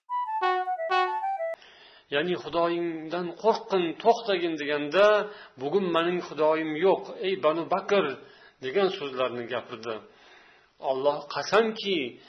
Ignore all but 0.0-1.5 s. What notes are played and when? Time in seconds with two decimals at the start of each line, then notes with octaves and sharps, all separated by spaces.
0.09 B5
0.26 A5
0.42 F#4 G5
0.54 F#5
0.66 F#5
0.77 E5
0.90 F#4 G5
1.06 A5
1.22 G5
1.38 E5